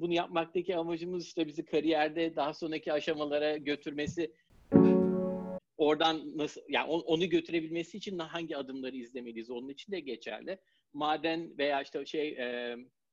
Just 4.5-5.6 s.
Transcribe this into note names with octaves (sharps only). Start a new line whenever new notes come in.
F#3 A3 C#4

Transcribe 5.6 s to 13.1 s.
oradan nasıl yani on- onu götürebilmesi için hangi adımları izlemeliyiz onun için de geçerli. Maden veya işte şey e,